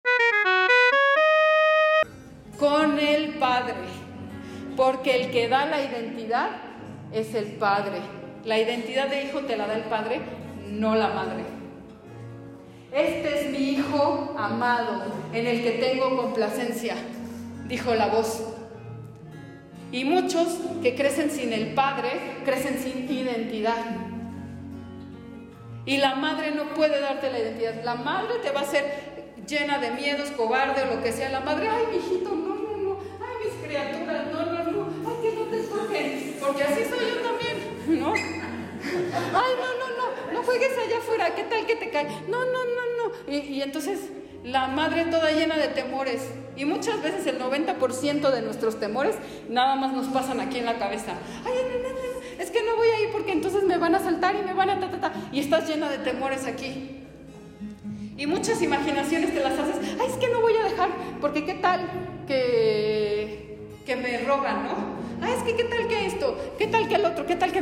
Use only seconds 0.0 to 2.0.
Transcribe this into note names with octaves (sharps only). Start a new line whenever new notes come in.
B4
A#4
G#4
F#4
B4
C#5
D#5